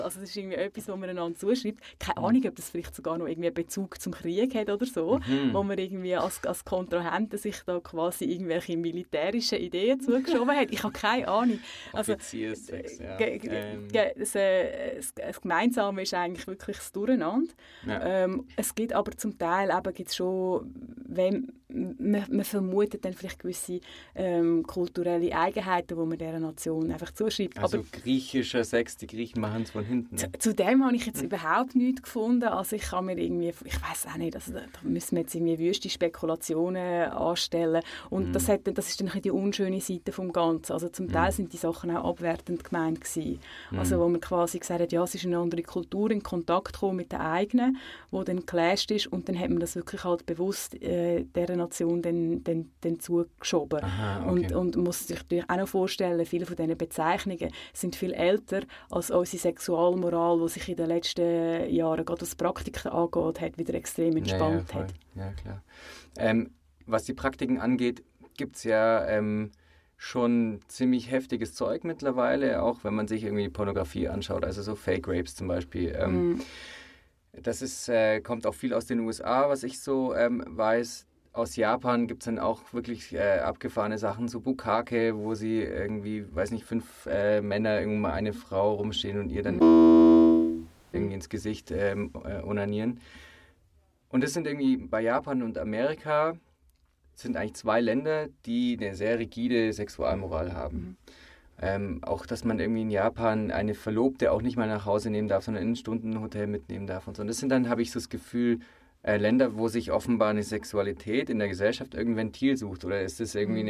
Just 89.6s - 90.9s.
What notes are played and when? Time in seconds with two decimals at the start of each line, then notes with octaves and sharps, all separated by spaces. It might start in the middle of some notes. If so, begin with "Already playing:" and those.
89.61 E2